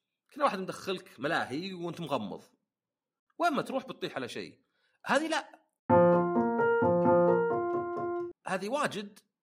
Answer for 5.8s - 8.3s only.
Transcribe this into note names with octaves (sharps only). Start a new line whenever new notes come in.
F3
F4
A#3
A#4
F3
F3
A#4
F4
F4
F4